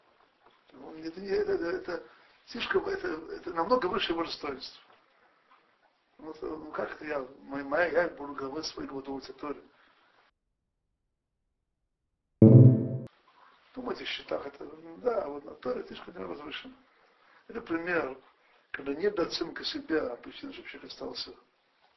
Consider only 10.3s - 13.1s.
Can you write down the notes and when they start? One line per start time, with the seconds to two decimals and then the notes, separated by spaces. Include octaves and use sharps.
12.42 A2
12.47 B2
12.52 C3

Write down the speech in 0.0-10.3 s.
Он, это, это, это, это слишком, это, это намного выше его достоинства. Ну, ну как это я, моя, я буду говорить своих вот аудитории.